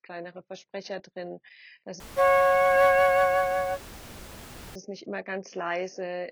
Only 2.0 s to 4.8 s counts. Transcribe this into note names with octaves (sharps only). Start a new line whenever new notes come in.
C#5 F#5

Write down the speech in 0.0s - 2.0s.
kleinere Versprecher drin, das